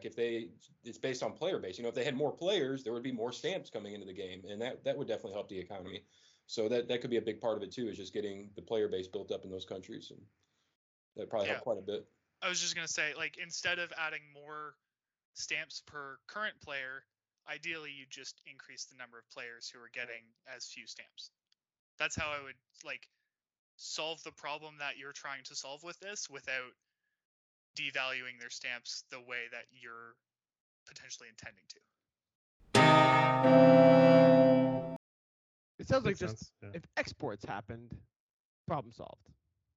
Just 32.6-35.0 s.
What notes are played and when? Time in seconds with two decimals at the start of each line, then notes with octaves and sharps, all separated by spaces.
32.75 C3 D#3 D#4
33.44 E3 C4 C#4 E5